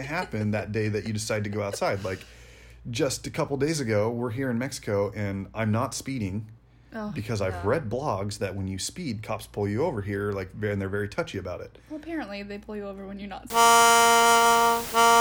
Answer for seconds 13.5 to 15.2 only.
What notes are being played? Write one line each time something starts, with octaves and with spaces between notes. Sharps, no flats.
A#3
A#3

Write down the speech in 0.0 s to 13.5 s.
happen that day that you decide to go outside. Like just a couple days ago we're here in mexico and i'm not speeding Oh, because i've yeah. read blogs that when you speed cops pull you over here like and they're very touchy about it Well, apparently they pull you over when you're not